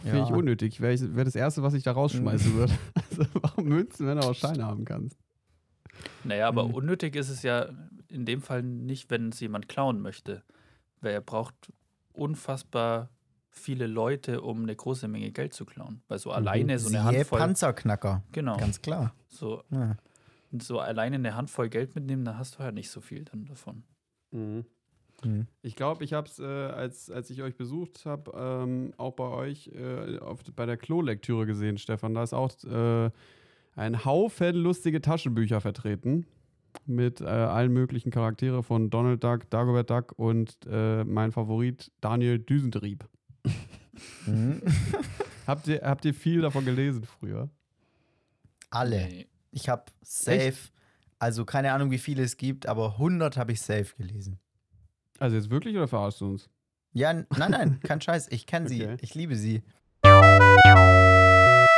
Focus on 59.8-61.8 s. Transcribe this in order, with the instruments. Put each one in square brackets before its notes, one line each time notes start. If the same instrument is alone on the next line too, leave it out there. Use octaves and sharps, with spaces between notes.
[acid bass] G2 [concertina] D5
[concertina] E5
B4
F#5
[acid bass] G2
[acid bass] F#2 [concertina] E5
[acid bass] B2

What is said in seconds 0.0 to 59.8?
Finde Ja. ich unnötig. Wäre wär das Erste, was ich da rausschmeißen würde. Also, warum Münzen, wenn du auch Scheine haben kannst? Naja, aber Mhm. unnötig ist es ja in dem Fall nicht, wenn es jemand klauen möchte. Weil er braucht unfassbar viele Leute, um eine große Menge Geld zu klauen. Weil so alleine so eine Siehe Handvoll. Panzerknacker. Genau. Ganz klar. So, Ja. so alleine eine Handvoll Geld mitnehmen, dann hast du ja nicht so viel dann davon. Mhm. Ich glaube, ich habe es, äh, als, als ich euch besucht habe, ähm, auch bei euch äh, auf, bei der Klolektüre gesehen, Stefan. Da ist auch äh, ein Haufen lustige Taschenbücher vertreten. Mit äh, allen möglichen Charaktere von Donald Duck, Dagobert Duck und äh, mein Favorit Daniel Düsentrieb. Mhm. Habt ihr, habt ihr viel davon gelesen früher? Alle. Nee. Ich habe safe, also keine Ahnung, wie viele es gibt, aber 100 habe ich safe gelesen. Also jetzt wirklich oder verarschst du uns? Ja, nein, nein, kein Scheiß. Ich kenne sie. Okay. Ich liebe sie.